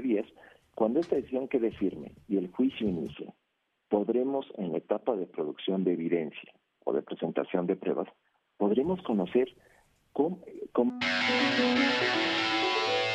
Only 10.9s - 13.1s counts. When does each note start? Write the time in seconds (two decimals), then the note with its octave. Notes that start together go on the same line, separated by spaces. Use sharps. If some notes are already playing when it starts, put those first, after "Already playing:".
Already playing: B3
11.02 F#2
11.21 A2
11.28 B3
11.39 B2 C#4
11.51 B2
11.58 B3
11.64 F#2
11.76 F#2 C#4
11.88 B2 B4
12.01 B2 F#4
12.13 A2 E4
12.25 F#2
12.38 A2
12.50 E4
12.62 F#4
12.75 A4
12.87 B4